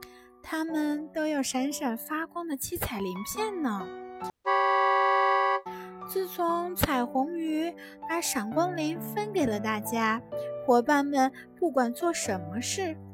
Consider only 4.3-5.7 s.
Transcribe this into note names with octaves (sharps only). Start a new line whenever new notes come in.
G4 C#5 B5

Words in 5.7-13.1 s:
自从彩虹鱼把闪光鳞分给了大家，伙伴们不管做什么事